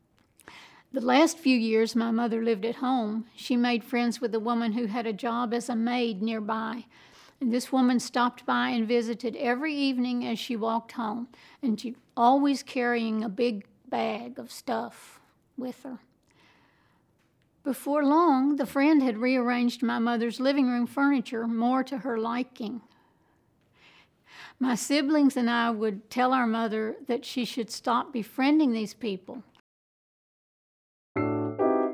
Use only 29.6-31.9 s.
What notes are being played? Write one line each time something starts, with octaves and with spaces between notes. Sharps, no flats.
A2 D4 F#4 E6 C7
C4 D#4 E4 F#4 G4 B4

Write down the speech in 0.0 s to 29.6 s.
The last few years my mother lived at home, she made friends with a woman who had a job as a maid nearby and this woman stopped by and visited every evening as she walked home, and she always carrying a big bag of stuff with her. Before long, the friend had rearranged my mother's living room furniture more to her liking. My siblings and I would tell our mother that she should stop befriending these people